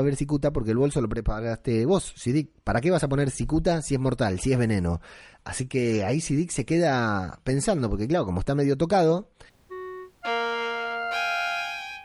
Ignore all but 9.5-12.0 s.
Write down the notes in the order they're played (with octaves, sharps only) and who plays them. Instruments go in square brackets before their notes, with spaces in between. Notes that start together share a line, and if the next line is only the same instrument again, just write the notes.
[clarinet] F#4
[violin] A#3 [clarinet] F5
[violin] G5 G#5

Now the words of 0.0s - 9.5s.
haber cicuta porque el bolso lo preparaste vos, Sidic. ¿Para qué vas a poner cicuta si es mortal, si es veneno? Así que ahí Sidic se queda pensando, porque claro, como está medio tocado,